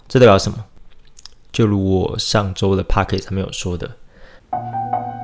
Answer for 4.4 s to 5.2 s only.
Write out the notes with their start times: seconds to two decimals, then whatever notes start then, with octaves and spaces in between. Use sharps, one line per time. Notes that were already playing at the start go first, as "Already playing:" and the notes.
4.53 A#2 F#5
4.73 G5
4.83 B3
4.93 F#5